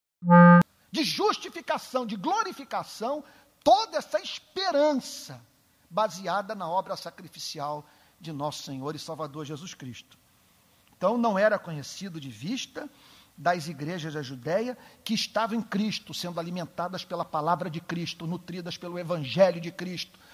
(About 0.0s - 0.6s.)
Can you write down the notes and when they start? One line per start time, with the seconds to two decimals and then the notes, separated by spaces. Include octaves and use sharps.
0.25 F3